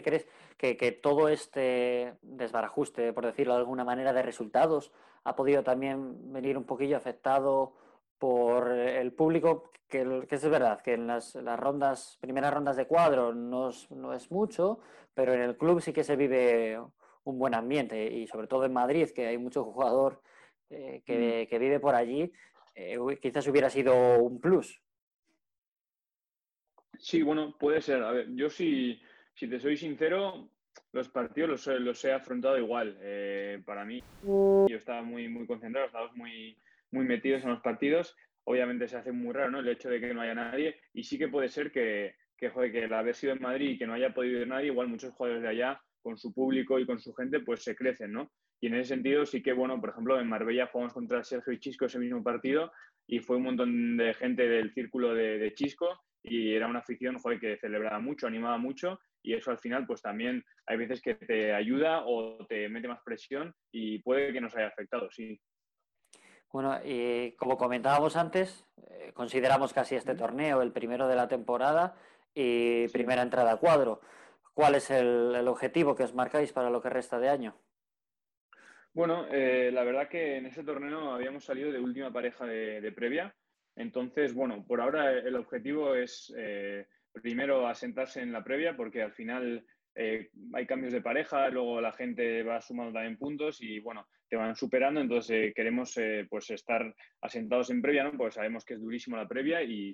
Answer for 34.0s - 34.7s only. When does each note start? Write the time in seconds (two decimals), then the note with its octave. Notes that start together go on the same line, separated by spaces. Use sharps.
34.26 G3